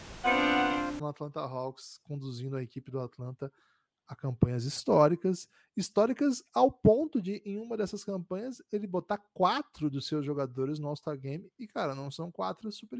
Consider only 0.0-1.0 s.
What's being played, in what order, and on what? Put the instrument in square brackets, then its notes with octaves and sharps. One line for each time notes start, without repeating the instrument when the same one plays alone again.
[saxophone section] B3 F#5 [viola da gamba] C4 D4 [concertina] F4 C5